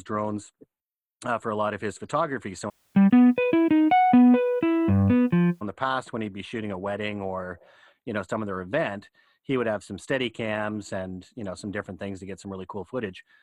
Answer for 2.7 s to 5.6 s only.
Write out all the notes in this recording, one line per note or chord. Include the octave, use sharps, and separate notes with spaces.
G3
B3
B4
E4
D#4
F#5
B3
B4
E4
G2
B3
F3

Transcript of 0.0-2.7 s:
drones uh, for a lot of his photography. So